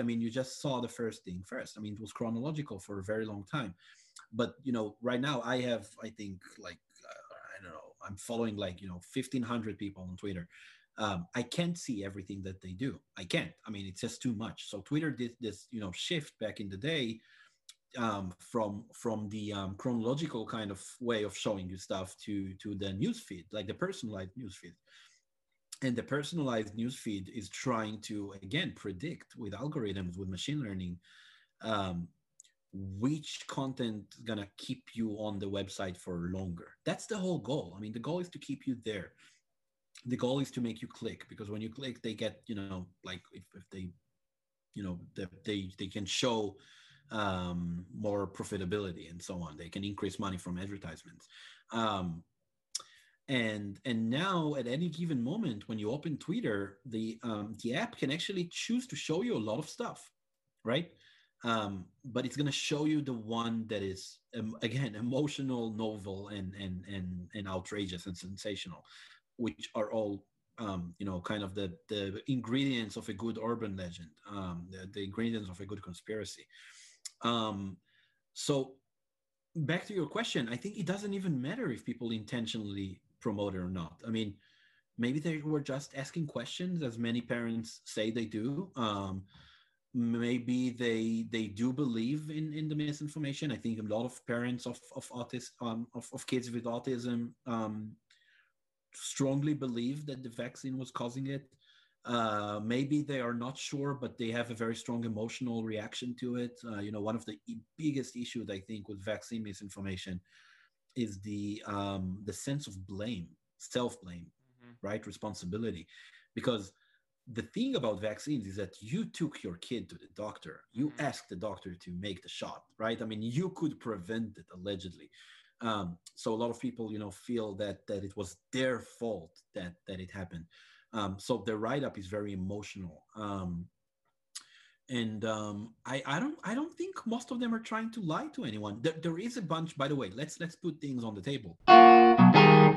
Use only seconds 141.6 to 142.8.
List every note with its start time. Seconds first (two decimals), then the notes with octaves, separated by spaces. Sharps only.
141.68 A#3 F4 F#4
142.18 B2 F#3
142.34 D#3 G3 G#4 A#4